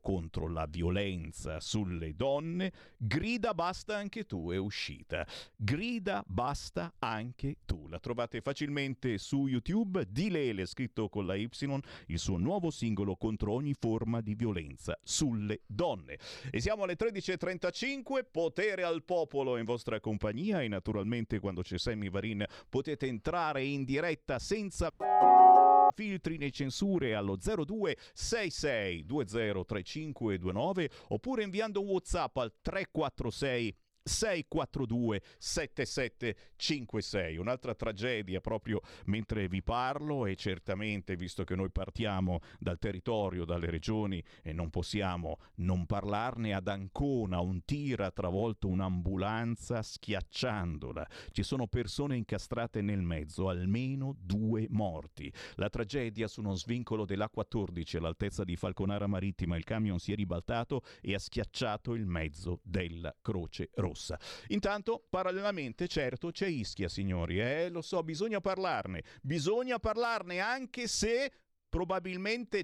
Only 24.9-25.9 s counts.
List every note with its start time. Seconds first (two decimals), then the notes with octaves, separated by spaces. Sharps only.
25.00 G3 D#5 F#5 G#5
25.20 F#3 B3 C#4 F#5
25.37 G4 F#5 A#5
25.54 G4 G#4 C#5 F#5